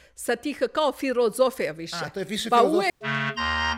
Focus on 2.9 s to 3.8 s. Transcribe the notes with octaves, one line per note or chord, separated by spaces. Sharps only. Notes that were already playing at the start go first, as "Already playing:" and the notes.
C#3 A3
D#2 A#5 C6 G6 A#6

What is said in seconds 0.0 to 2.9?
sa tih kao filozofija više. A, to je više pa filozofija.